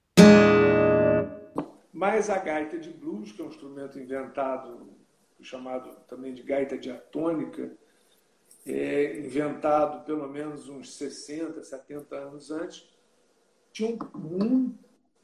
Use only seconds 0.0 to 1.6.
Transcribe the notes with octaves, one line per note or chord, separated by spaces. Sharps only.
E2 A#2 G#3 D4 D#5